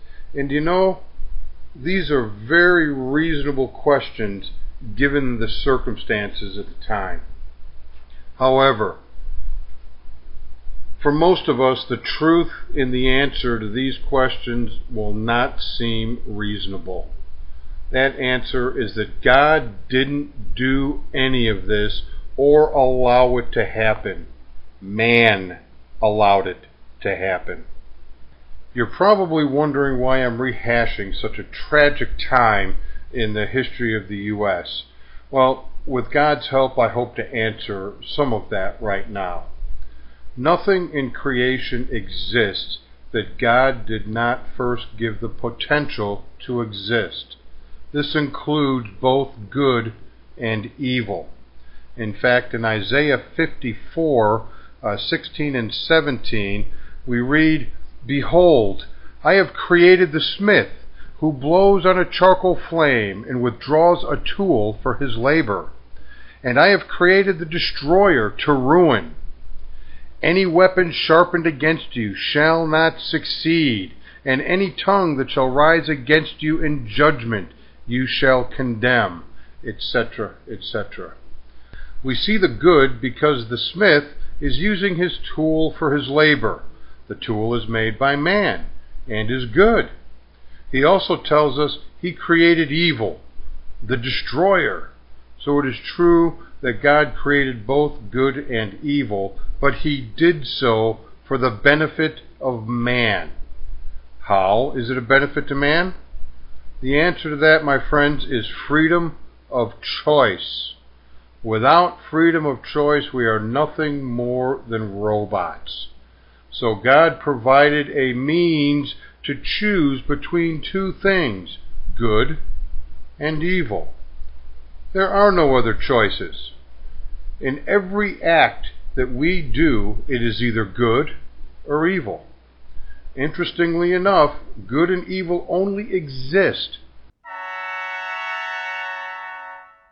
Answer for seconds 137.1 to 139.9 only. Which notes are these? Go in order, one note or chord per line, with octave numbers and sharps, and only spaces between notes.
C#4 C#5 E5 F#5 A5 A#5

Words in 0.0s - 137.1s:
And you know, these are very reasonable questions given the circumstances at the time. However, for most of us, the truth in the answer to these questions will not seem reasonable. That answer is that God didn't do any of this or allow it to happen. Man allowed it to happen. You're probably wondering why I'm rehashing such a tragic time in the history of the U.S. Well, with God's help, I hope to answer some of that right now. Nothing in creation exists that God did not first give the potential to exist. This includes both good and evil. In fact, in Isaiah 54, uh, 16 and 17, we read, Behold, I have created the smith who blows on a charcoal flame and withdraws a tool for his labor. And I have created the destroyer to ruin. Any weapon sharpened against you shall not succeed, and any tongue that shall rise against you in judgment you shall condemn, etc., etc. We see the good because the smith is using his tool for his labor. The tool is made by man and is good. He also tells us he created evil, the destroyer. So it is true that God created both good and evil, but he did so for the benefit of man. How is it a benefit to man? The answer to that, my friends, is freedom of choice. Without freedom of choice, we are nothing more than robots. So God provided a means to choose between two things, good and evil. There are no other choices. In every act that we do, it is either good or evil. Interestingly enough, good and evil only exist